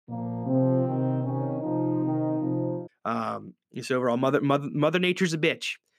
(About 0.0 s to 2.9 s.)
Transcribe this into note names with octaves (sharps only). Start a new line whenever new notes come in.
A#2 F3 A#3
C3 F3 C4
C3 D#3
C3 D#3 C#4
C3 F3 D#4
C3 D#3
C3 F3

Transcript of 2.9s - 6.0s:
Um, so overall, mother mother Mother Nature's a bitch